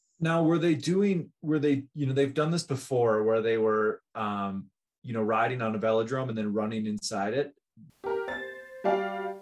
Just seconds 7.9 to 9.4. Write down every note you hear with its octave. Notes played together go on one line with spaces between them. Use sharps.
G4 A#4
C5 A6
G3 F#4 D5 F5 G5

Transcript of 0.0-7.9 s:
Now, were they doing, were they, you know, they've done this before where they were, um, you know, riding on a velodrome and then running inside it.